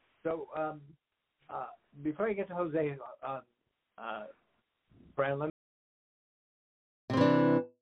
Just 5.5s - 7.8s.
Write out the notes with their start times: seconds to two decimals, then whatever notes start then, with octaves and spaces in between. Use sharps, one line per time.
7.10 C3
7.13 C4
7.17 E3
7.21 D4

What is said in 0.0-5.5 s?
So um, uh, before I get to Jose, uh, uh, Brian, let